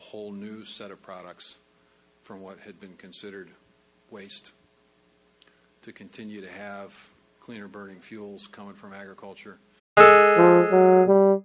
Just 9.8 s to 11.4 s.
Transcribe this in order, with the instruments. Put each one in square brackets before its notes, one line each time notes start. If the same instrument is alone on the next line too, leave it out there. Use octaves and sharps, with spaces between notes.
[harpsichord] G#3 A4
[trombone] F3
F#3
G3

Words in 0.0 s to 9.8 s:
whole new set of products from what had been considered waste, to continue to have cleaner burning fuels coming from agriculture